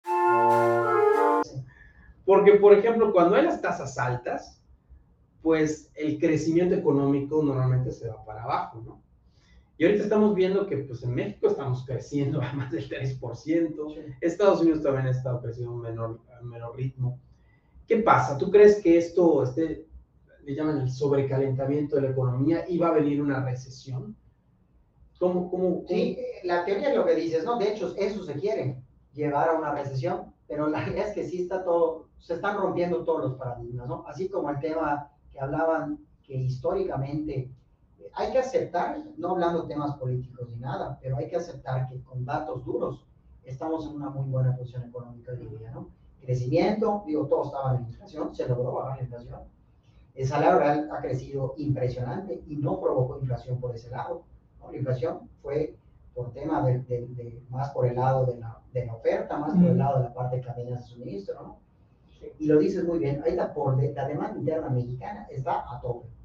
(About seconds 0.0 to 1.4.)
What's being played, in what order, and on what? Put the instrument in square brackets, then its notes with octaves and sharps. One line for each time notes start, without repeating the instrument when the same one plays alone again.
[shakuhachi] F4 [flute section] A5
[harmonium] A#2
[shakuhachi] F4
[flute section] G#4 [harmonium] A4
[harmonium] D4 F4 [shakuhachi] A#4